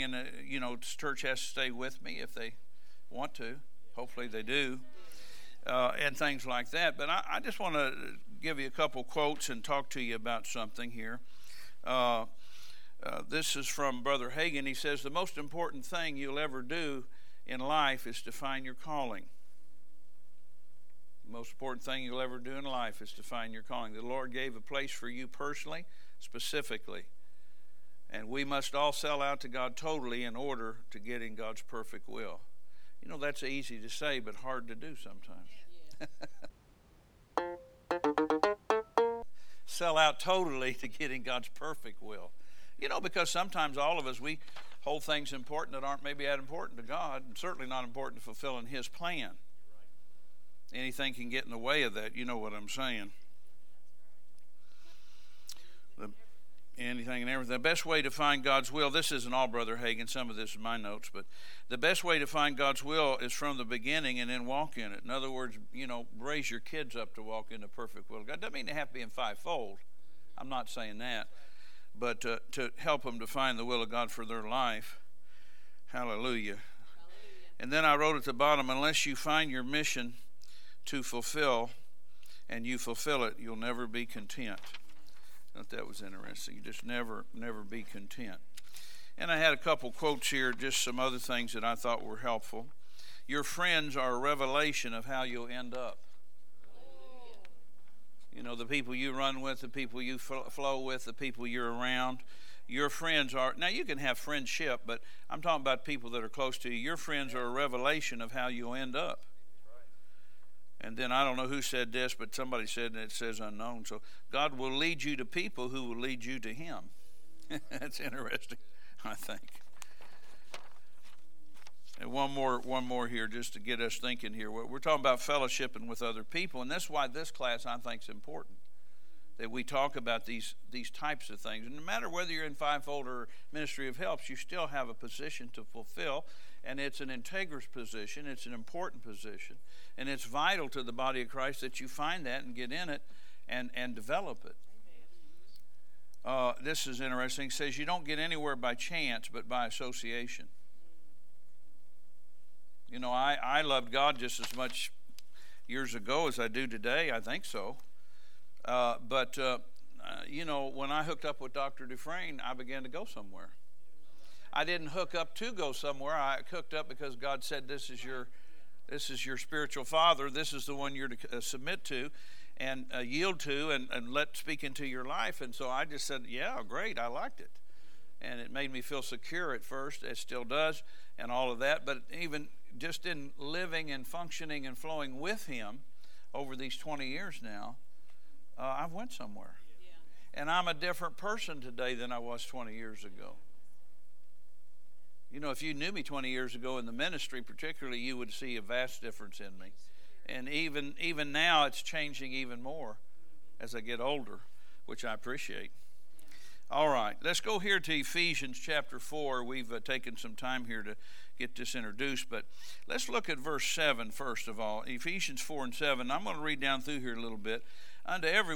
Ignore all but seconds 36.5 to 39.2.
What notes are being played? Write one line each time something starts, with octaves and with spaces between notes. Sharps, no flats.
F3
F3
D3
D#3
D#3
G#3
A3
A#3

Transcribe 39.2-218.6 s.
sell out totally to get in God's perfect will. You know, because sometimes all of us, we hold things important that aren't maybe that important to God, and certainly not important to fulfilling His plan. Anything can get in the way of that. You know what I'm saying. The, anything and everything. The best way to find God's will, this isn't all Brother Hagin, some of this is my notes, but the best way to find God's will is from the beginning and then walk in it. In other words, you know, raise your kids up to walk in the perfect will of God. Doesn't mean they have to be in fivefold. I'm not saying that but to, to help them to find the will of God for their life. Hallelujah. Hallelujah. And then I wrote at the bottom unless you find your mission to fulfill and you fulfill it, you'll never be content. I thought that was interesting. You just never, never be content. And I had a couple quotes here, just some other things that I thought were helpful. Your friends are a revelation of how you'll end up. You know, the people you run with, the people you flow with, the people you're around. Your friends are, now you can have friendship, but I'm talking about people that are close to you. Your friends are a revelation of how you'll end up. And then I don't know who said this, but somebody said, and it says unknown. So God will lead you to people who will lead you to Him. That's interesting, I think. One more, one more here, just to get us thinking here. We're talking about fellowshipping with other people, and that's why this class I think is important. That we talk about these these types of things. And no matter whether you're in fivefold or ministry of helps, you still have a position to fulfill, and it's an integrous position. It's an important position, and it's vital to the body of Christ that you find that and get in it, and and develop it. Uh, this is interesting. It says you don't get anywhere by chance, but by association. You know, I, I loved God just as much years ago as I do today. I think so. Uh, but, uh, uh, you know, when I hooked up with Dr. Dufresne, I began to go somewhere. I didn't hook up to go somewhere. I hooked up because God said, This is your. This is your spiritual father. This is the one you're to uh, submit to and uh, yield to and, and let speak into your life. And so I just said, Yeah, great. I liked it and it made me feel secure at first. It still does, and all of that. But even just in living and functioning and flowing with Him over these 20 years now, uh, I've went somewhere, yeah. and I'm a different person today than I was 20 years ago. You know, if you knew me 20 years ago in the ministry, particularly, you would see a vast difference in me. And even even now, it's changing even more as I get older, which I appreciate. All right, let's go here to Ephesians chapter 4. We've uh, taken some time here to get this introduced, but let's look at verse 7 first of all. Ephesians 4 and 7. I'm going to read down through here a little bit. Unto every